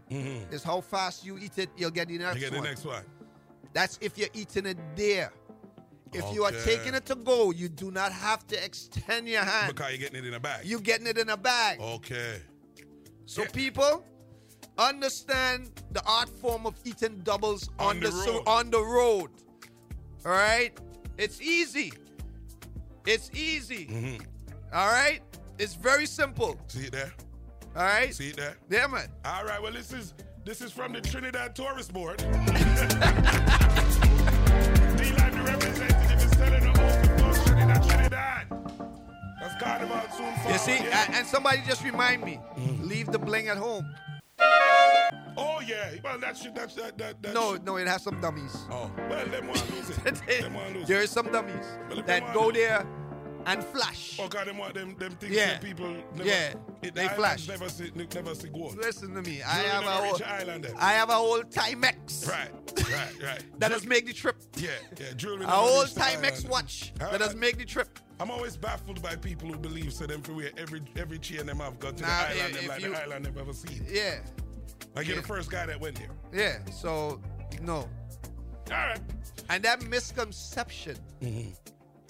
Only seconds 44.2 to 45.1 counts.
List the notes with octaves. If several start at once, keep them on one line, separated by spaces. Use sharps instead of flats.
D#5 F5
F5
C#5
F5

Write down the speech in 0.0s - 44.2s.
Mhm. It's how fast you eat it, you'll get the next You get the one. next one. That's if you're eating it there. If you are taking it to go, you do not have to extend your hand. Because you're getting it in a bag. You're getting it in a bag. Okay. So people understand the art form of eating doubles on, On the, the so- road. on the road. All right? It's easy. It's easy. Mm-hmm. All right? It's very simple. See it there? All right? See it there? Yeah, man. All right. Well, this is this is from the Trinidad Tourist Board. the live the representative is telling the open folks Trinidad, Trinidad. That's Carnival soon. You see, yeah? and, and somebody just remind me, mm. leave the bling at home.